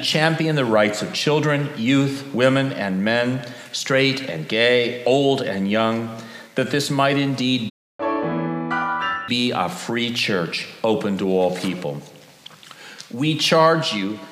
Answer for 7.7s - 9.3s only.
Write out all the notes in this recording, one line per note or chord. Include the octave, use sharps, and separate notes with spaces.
D4 E4 A4 C#5 D5
E3 B3 D5
G5 B5 D6 F6 F#6 B6
E6 G6 A6 B6 F7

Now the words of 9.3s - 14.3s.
be a free church open to all people. We charge you